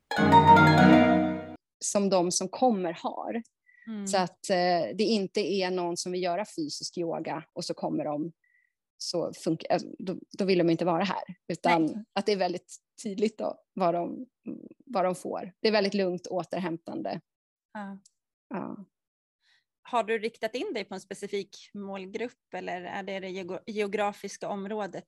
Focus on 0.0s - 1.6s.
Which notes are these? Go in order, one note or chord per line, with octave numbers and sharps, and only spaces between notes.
G#5
F#2 D#3 G#3 F#5
A#5
D#3 F#3 A#3 D#4 A#5
F5
G#5
F#3 B3 D#4 A#4 F#5
F5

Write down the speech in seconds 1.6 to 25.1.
som de som kommer har. Mm. Så att eh, det inte är någon som vill göra fysisk yoga och så kommer de, så funkar, alltså, då, då vill de inte vara här. Utan Nej. att det är väldigt tydligt då, vad, de, vad de får. Det är väldigt lugnt återhämtande. Ja. ja. Har du riktat in dig på en specifik målgrupp eller är det det geografiska området